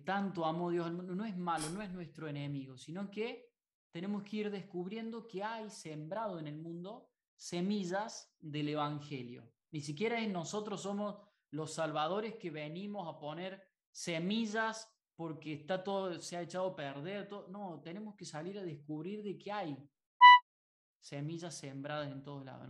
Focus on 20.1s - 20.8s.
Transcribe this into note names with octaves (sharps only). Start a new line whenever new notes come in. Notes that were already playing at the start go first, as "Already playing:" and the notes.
B5